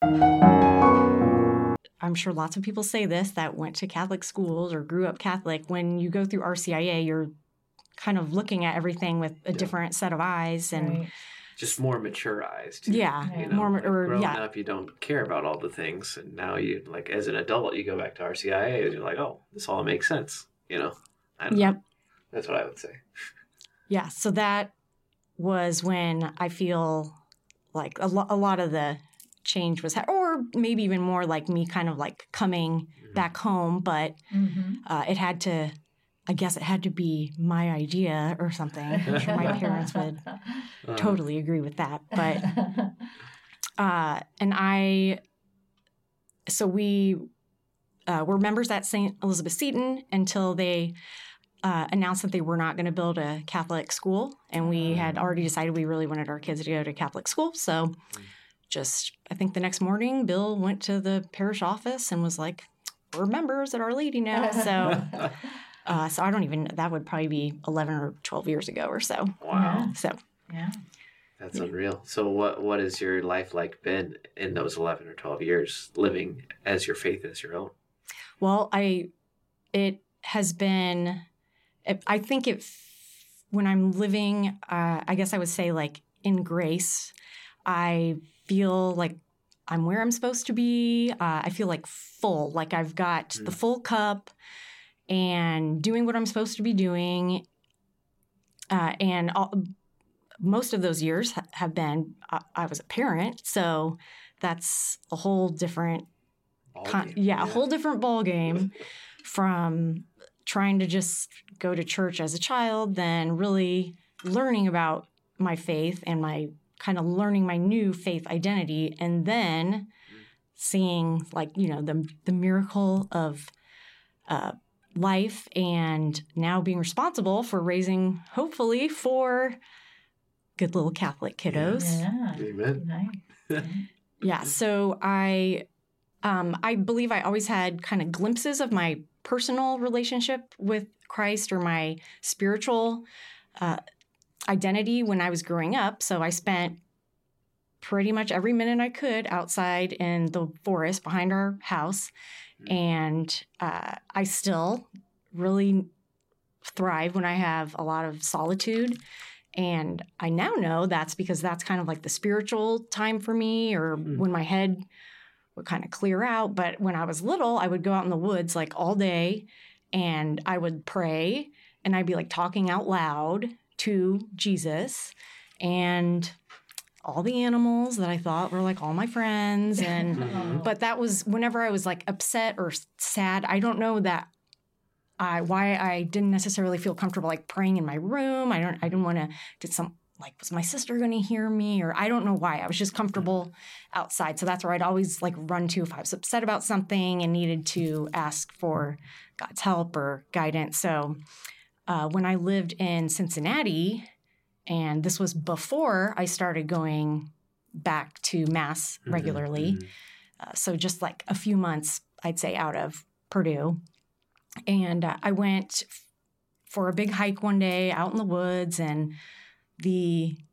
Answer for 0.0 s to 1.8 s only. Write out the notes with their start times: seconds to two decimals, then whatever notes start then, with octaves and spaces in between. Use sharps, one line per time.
0.02 D#3 F5
0.21 F#5
0.42 F#2 F#5
0.62 G#5
0.81 B3 C#6
1.21 A#2